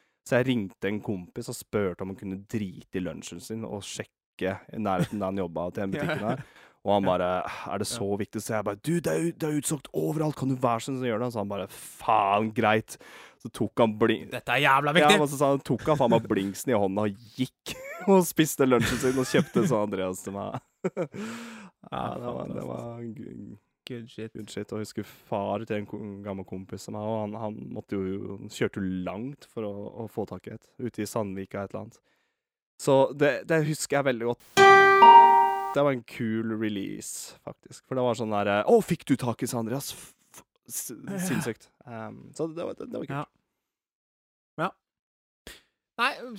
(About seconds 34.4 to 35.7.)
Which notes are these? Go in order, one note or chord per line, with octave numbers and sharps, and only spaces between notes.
G4
A#5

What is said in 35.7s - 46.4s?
Det var en kul release, faktisk. For det var sånn der Å, fikk du tak i Sandreas? Sinnssykt. Um, så det var, det, det var kult. Ja. Ja. Nei,